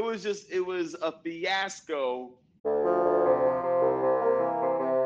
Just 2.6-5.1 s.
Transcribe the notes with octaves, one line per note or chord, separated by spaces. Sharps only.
D2
F3
D2
C3
F3
C3
C2
C3
A#3
E3
C3
C3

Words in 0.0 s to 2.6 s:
was just it was a fiasco